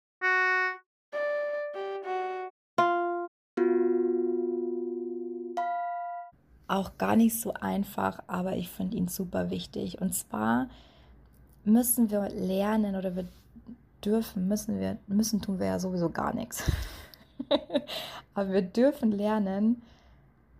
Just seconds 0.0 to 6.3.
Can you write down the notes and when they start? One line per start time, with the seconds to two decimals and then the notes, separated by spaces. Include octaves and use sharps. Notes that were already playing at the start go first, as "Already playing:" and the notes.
0.23 F#4
1.13 D5
1.75 G4
2.05 F#4
2.78 F4
3.57 B3 F4 F#4
5.57 F5 B5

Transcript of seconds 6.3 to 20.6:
auch gar nicht so einfach, aber ich finde ihn super wichtig. Und zwar müssen wir lernen oder wir dürfen, müssen wir, müssen tun wir ja sowieso gar nichts. aber wir dürfen lernen,